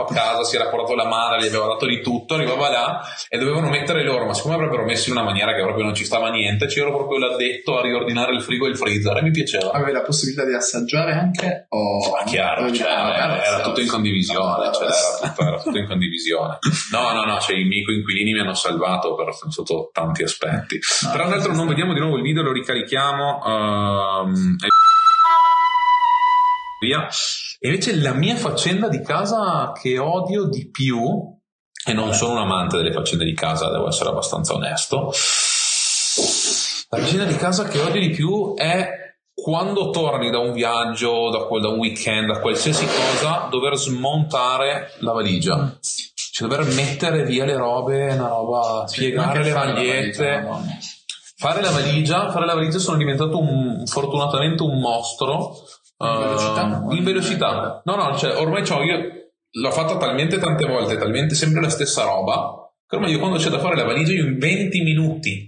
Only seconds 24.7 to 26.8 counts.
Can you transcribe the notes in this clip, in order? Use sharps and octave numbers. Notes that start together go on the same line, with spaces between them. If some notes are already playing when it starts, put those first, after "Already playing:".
Already playing: E6
B5
A#5
B5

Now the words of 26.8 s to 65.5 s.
via. E invece la mia faccenda di casa che odio di più, e non sono un amante delle faccende di casa, devo essere abbastanza onesto, la faccenda di casa che odio di più è quando torni da un viaggio, da, da un weekend, da qualsiasi cosa, dover smontare la valigia. Cioè dover mettere via le robe, una roba, piegare le magliette. Fare la valigia, fare la valigia sono diventato un, fortunatamente un mostro in velocità? Uh, in velocità. No, no, cioè, ormai c'ho io l'ho fatta talmente tante volte, talmente sempre la stessa roba. Che ormai io quando c'è da fare la valigia, io in 20 minuti